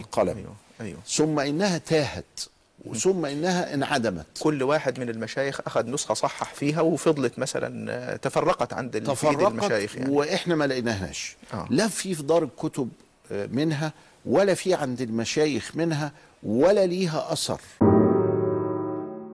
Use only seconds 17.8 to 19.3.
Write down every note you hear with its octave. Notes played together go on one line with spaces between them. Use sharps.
A2 D#3 F#3 D#4 F#4 G4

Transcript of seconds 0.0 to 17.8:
بالقلم. أيوه أيوه. ثم إنها تاهت ثم إنها انعدمت. كل واحد من المشايخ أخذ نسخة صحح فيها وفضلت مثلا آه، تفرقت عند تفرقت المشايخ يعني. وإحنا ما لقيناهاش. آه. لا في في دار الكتب آه، منها ولا في عند المشايخ منها ولا ليها أثر